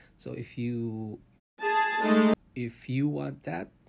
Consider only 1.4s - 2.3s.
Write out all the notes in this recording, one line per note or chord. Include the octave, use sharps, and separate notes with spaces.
G#4 A5
G#3 A3 D#4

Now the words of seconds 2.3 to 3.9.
if you want that,